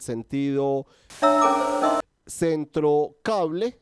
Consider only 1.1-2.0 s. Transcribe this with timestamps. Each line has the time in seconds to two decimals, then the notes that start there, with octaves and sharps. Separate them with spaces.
1.22 D4 C#5 E5 A#5 E6
1.41 C#4 G#4 A#4 G#5 A#5 D6
1.60 C5
1.82 C#4 D#4 A#4 D#5 E5 C6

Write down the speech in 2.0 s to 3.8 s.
centro cable.